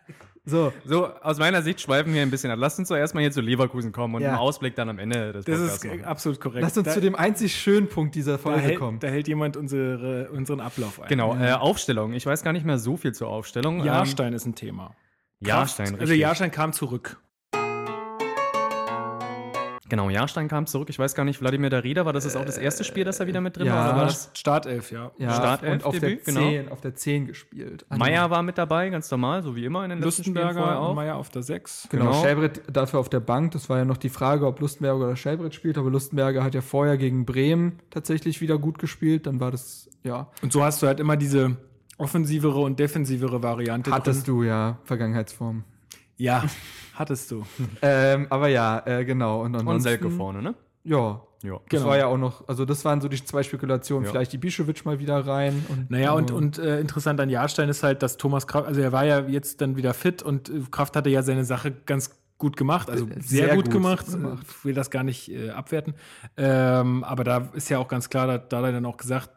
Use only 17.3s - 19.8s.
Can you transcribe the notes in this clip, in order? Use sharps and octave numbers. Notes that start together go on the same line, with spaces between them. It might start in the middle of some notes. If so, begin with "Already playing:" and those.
A#2 G#4
A3
C4 A4
C#5
A3 C#5
C#5
A#2
B3
B2 C#5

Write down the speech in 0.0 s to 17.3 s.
So, So, aus meiner Sicht schweifen wir ein bisschen ab. Lass uns doch erstmal hier zu Leverkusen kommen und Ja. im Ausblick dann am Ende des Das Podcasts ist machen. absolut korrekt. lass uns da, zu dem einzig schönen Punkt dieser da Folge hält, kommen. da hält jemand unsere, unseren Ablauf ein. Genau, äh, Aufstellung. Ich weiß gar nicht mehr so viel zur Aufstellung. Jahrstein ist ein Thema. Jahrstein, Also richtig. Jahrstein kam zurück.